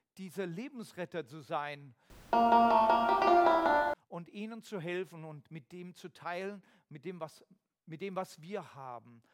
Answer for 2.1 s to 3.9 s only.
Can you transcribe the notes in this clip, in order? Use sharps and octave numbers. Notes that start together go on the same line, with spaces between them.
A#3
A#3
A3
A#3
G4
G4
F4
E4
D4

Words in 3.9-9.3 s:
und ihnen zu helfen und mit dem zu teilen, mit dem, was, mit dem, was wir haben.